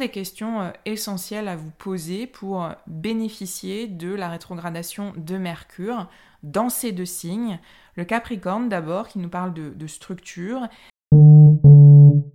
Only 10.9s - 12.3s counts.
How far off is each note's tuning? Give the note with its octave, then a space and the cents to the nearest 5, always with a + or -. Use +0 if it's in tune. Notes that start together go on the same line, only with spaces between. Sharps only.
D3 +45
D3 -30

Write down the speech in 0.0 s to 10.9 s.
des questions essentielles à vous poser pour bénéficier de la rétrogradation de Mercure dans ces deux signes. Le Capricorne d'abord qui nous parle de, structure